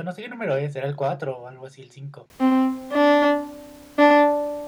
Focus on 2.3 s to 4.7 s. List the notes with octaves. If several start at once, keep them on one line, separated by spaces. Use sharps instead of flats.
C4
D4
D4